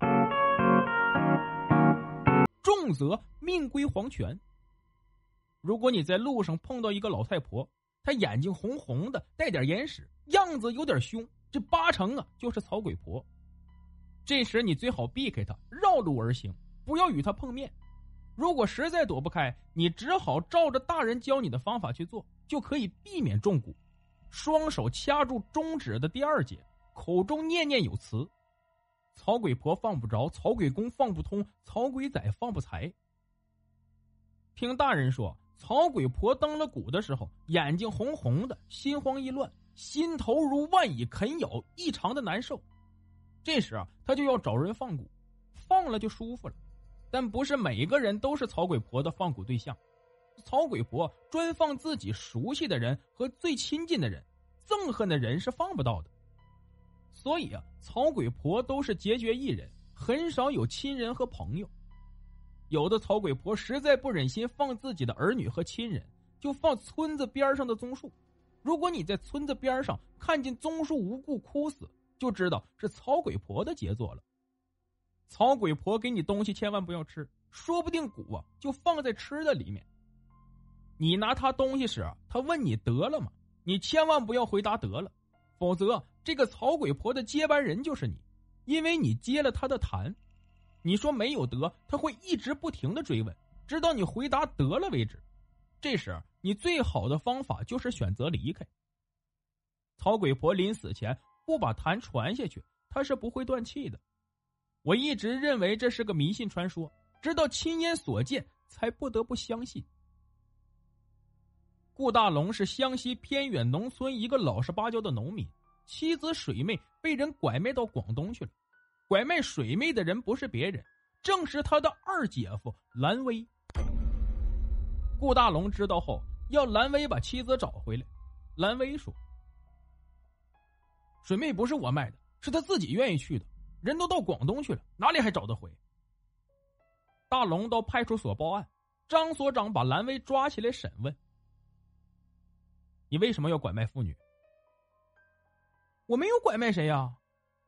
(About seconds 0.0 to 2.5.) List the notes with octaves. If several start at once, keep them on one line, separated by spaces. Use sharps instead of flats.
C#3 F#3 A#3 A4
C#5
C#3 F#3 A#3 C5
A#4
D#3 F#3 A#3 C#4
D#3 F#3 A#3 C#4
C#3 F#3 B3 A4